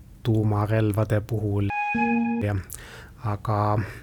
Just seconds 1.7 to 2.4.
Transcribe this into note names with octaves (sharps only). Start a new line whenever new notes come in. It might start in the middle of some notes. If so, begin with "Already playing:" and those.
Already playing: G#5
A#3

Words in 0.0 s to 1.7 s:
tuumarelvade puhul